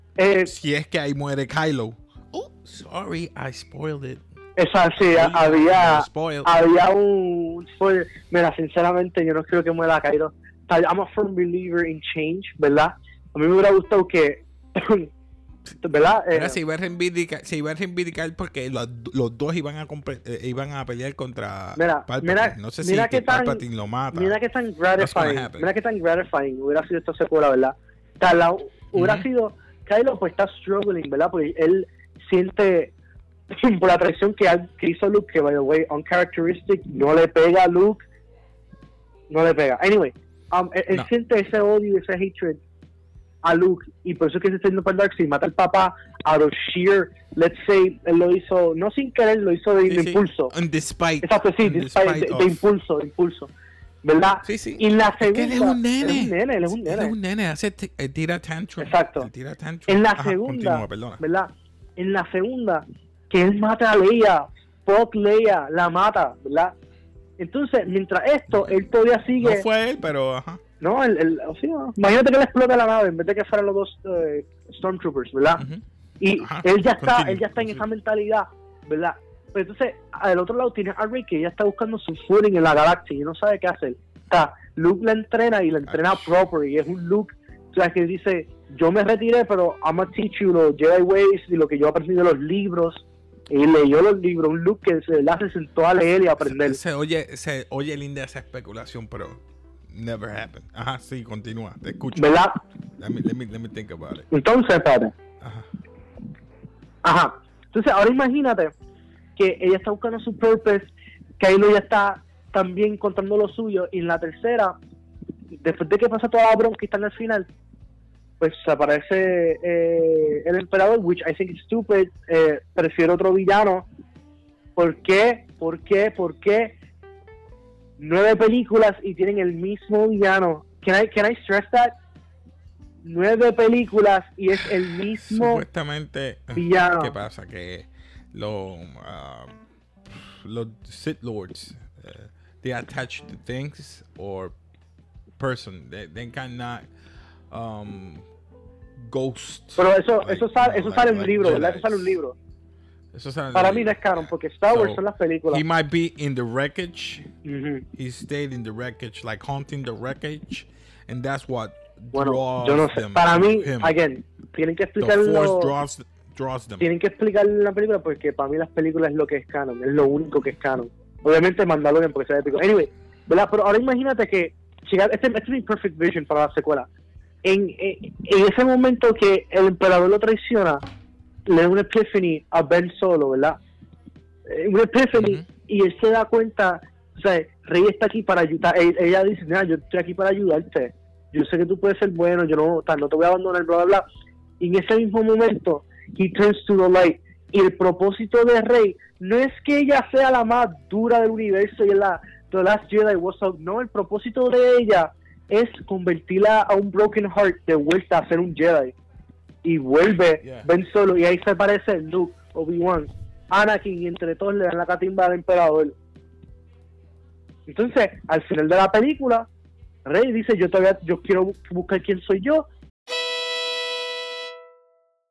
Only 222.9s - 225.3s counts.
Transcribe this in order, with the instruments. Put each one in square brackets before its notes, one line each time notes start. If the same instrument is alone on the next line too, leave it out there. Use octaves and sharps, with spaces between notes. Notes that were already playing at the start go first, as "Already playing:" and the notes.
[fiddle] B4 E5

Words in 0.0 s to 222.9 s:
Eh, si es que ahí muere Kylo. Sorry, I spoiled it. esa sí, había, spoiled. había un spoiler. Mira, sinceramente, yo no creo que muera Cairo. I'm a firm believer in change, ¿verdad? A mí me hubiera gustado que, ¿verdad? Eh, Ahora se iba a reivindicar, se iba a reivindicar porque los, los dos iban a eh, iban a pelear contra Mira, Palpatine. mira, no sé mira si que tan- Palpatine lo mata. Mira qué tan gratifying, mira qué tan gratifying hubiera sido esta secuela, ¿verdad? Sea, la- hubiera Ujú. sido, Kylo pues está struggling, ¿verdad? Porque él siente por la traición que, que hizo Luke, que by the way, uncharacteristic, no le pega a Luke, no le pega. Anyway, um, él, él No. siente ese odio, ese hatred a Luke, y por eso es que se está yendo para el Dark Side, mata al papá out of sheer, let's say, él lo hizo, no sin querer, lo hizo de, Sí, de sí. impulso. Despite, Exacto, sí, despite- de, despite de of- impulso, de impulso. ¿Verdad? Sí, sí. Y la Es que segunda. él es un nene. Él es un nene, él es un Él nene. es un nene, hace eh, tira tantrum. Exacto. Él tira tantrum. En la Ajá, segunda, continúa, perdona. ¿verdad? En la segunda, que él mata a Leia, Spock Leia, la mata, ¿verdad? Entonces, mientras esto, él todavía sigue. No fue él, pero ajá. No, el, el- o sea, imagínate que le explota la nave en vez de que fueran los dos eh, Stormtroopers, ¿verdad? Y Ajá, él ya está, continue, él ya está en continue. esa mentalidad, ¿verdad? Pero entonces, al otro lado tiene a Rey que ya está buscando su footing en la galaxia y no sabe qué hacer. Sea, Luke la entrena y la entrena proper y es un Luke, o sea, que dice, yo me retiré, pero I'm gonna teach you los Jedi ways y lo que yo aprendí de los libros. Y leyó los libros, un Luke que se, la se sentó a leer y a aprender. Se oye, se oye linda esa especulación, pero never happened. Ajá, sí, continúa. Te escucho. ¿Verdad? Let me, let me, let me think about it. Entonces, espérate. Ajá. Ajá. Entonces, ahora imagínate que ella está buscando su purpose, Kylo ya está también contando lo suyo, y en la tercera, después de que pasa toda la bronca y está en el final, pues aparece eh, el emperador, which I think is stupid, eh, prefiero otro villano. ¿Por qué? ¿Por qué? ¿Por qué? Nueve películas y tienen el mismo villano. Can I, can I stress that? nueve películas y es el mismo Supuestamente, villano. ¿qué pasa? Que los, uh, los Sith Lords, uh, they attach to things or person. They, they cannot um, ghost. Pero eso, like, eso sale, eso like- sale en un libro, ¿verdad? Eso sale en un libro. Eso sale Para mí no es canon, porque Star Wars So, son las películas. He might be in the wreckage. Ujú. He stayed in the wreckage, like haunting the wreckage, and that's what Bueno, draws yo no sé. them Para mí, him. again, tienen que the explicarlo. force draws draws them. Tienen que explicar la película porque para mí las películas es lo que es canon, es lo único que es canon. Obviamente Mandalorian porque sea épico. Anyway, ¿verdad? Pero ahora imagínate que este, este es mi perfect vision para la secuela. En, en, en ese momento que el emperador lo traiciona, le da una epiphany a Ben Solo, ¿verdad? Eh, Una epiphany Ujú. y él se da cuenta, o sea, Rey está aquí para ayudar. Ella, dice, mira, yo estoy aquí para ayudarte. Yo sé que tú puedes ser bueno, yo no, tal, no te voy a abandonar, bla, bla, bla. Y en ese mismo momento, he turns to the light. Y el propósito de Rey no es que ella sea la más dura del universo y la The Last Jedi what's up. No, el propósito de ella es convertirla a un broken heart de vuelta a ser un Jedi. Y vuelve Yeah. Ben Solo y ahí se parece Luke, Obi-Wan, Anakin y entre todos le dan la catimba al emperador. Entonces, al final de la película, Rey dice, yo todavía, yo quiero bu- buscar quién soy yo.